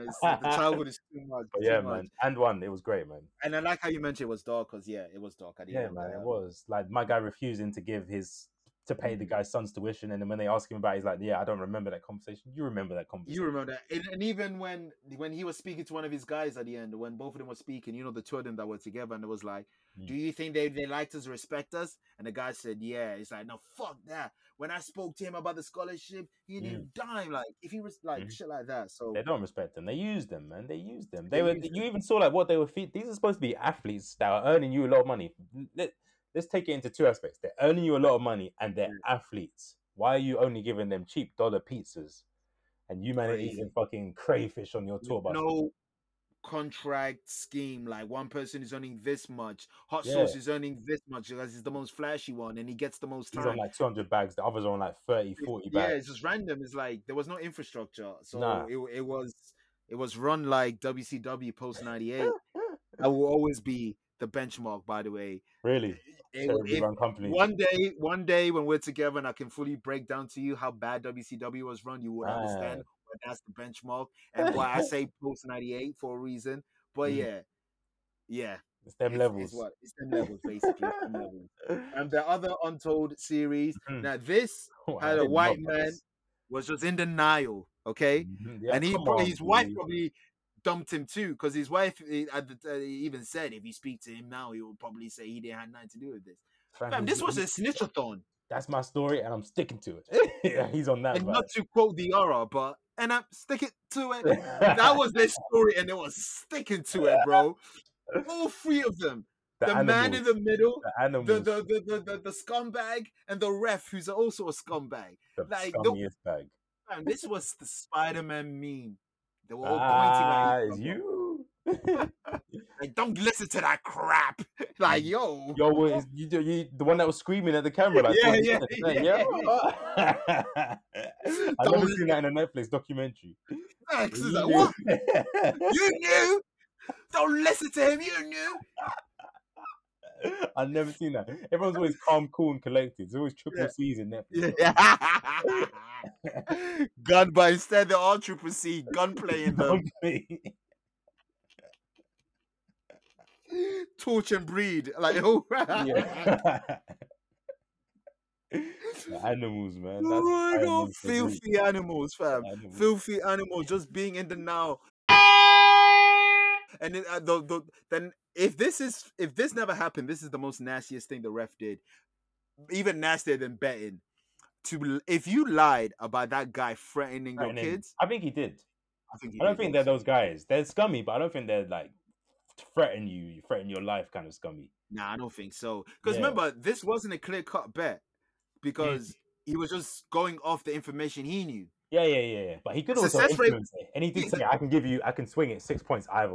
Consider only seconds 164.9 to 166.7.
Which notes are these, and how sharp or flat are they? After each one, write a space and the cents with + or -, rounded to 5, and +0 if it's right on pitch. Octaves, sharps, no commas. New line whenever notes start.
G#4 -40 B5 +0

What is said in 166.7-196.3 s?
And then, uh, the, the, then, if this is if this never happened, this is the most nastiest thing the ref did. Even nastier than betting. To if you lied about that guy threatening your kids, I think he did. I think he I don't think they're those guys. They're scummy, but I don't think they're like threaten you, you threaten your life kind of scummy. Nah, I don't think so. Because Yeah. remember, this wasn't a clear cut bet because he was just going off the information he knew. Yeah, yeah, yeah, yeah. But he could also Success rate- influence it. And he did say, I can give you, I can swing it six points either